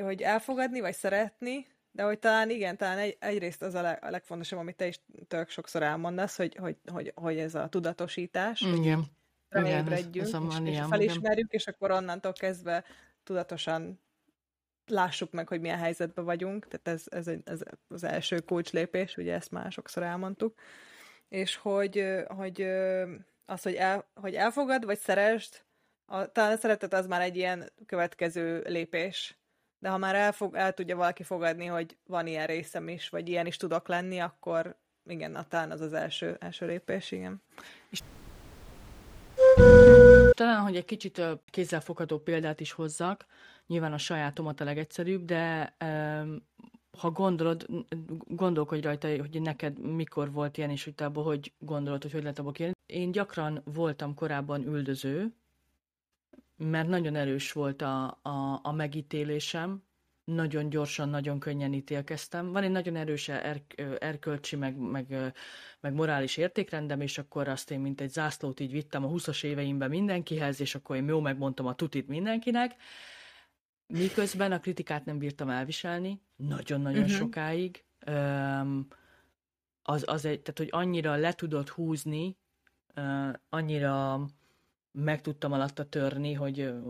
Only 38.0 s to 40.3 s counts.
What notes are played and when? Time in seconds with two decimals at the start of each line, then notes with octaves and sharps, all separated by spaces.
39.39 C5
39.57 E1 F2 A2 B4
39.87 B1 A#3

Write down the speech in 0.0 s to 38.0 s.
hogy elfogadni vagy szeretni, de hogy talán igen, talán egy, egyrészt az a, leg, a legfontosabb, amit te is tök sokszor elmondasz, hogy, hogy, hogy, hogy ez a tudatosítás, igen. Ráébredjünk, és, és felismerjük, és akkor onnantól kezdve tudatosan lássuk meg, hogy milyen helyzetben vagyunk, tehát ez, ez, ez az első kulcs lépés, ugye ezt már sokszor elmondtuk, és hogy, hogy az, hogy, el, hogy elfogad, vagy szeresd, a, talán a szeretet az már egy ilyen következő lépés, de ha már elfog, el tudja valaki fogadni, hogy van ilyen részem is, vagy ilyen is tudok lenni, akkor igen, talán az az első, első lépés, igen. És